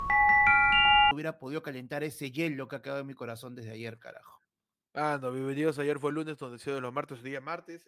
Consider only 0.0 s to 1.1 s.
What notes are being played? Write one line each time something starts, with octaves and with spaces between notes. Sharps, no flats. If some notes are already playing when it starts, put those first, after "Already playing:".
Already playing: C#6
G#5 B6
B6
F6 D7
F7
G#5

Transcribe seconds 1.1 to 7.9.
hubiera podido calentar ese hielo que ha quedado en mi corazón desde ayer, carajo. Ah, no, bienvenidos. Ayer fue el lunes, donde se de los martes, día martes,